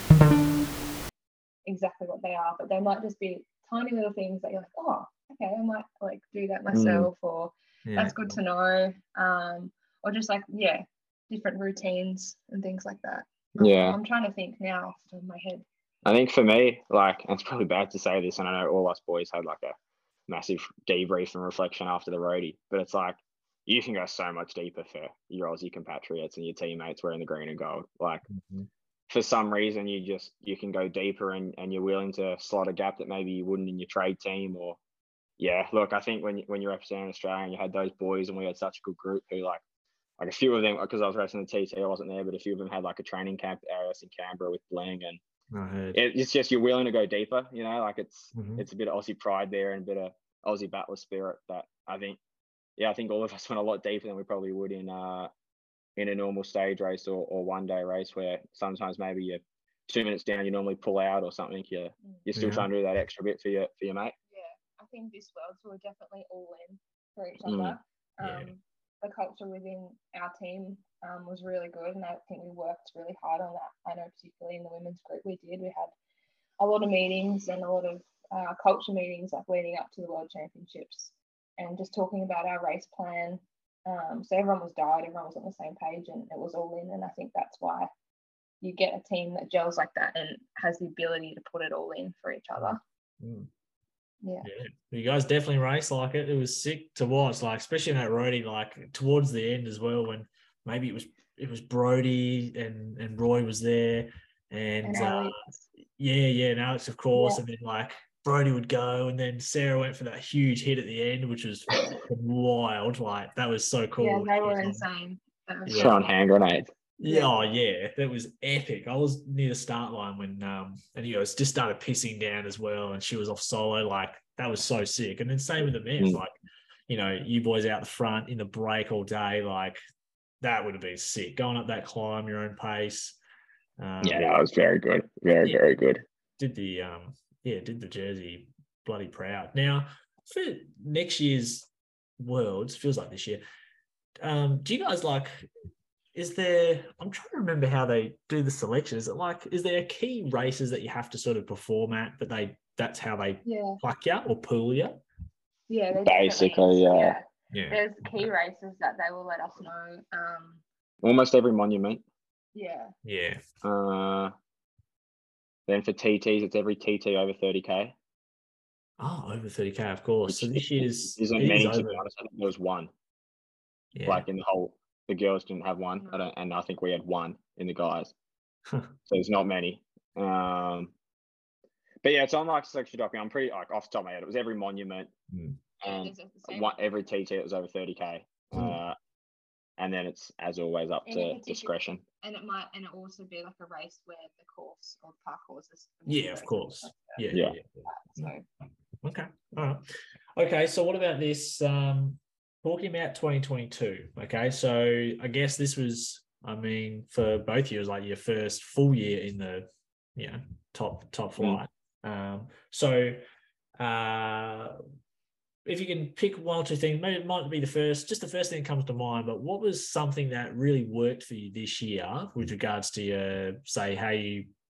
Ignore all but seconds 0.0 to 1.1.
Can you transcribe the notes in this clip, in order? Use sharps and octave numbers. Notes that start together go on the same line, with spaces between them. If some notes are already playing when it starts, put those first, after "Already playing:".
D#3
D3
D4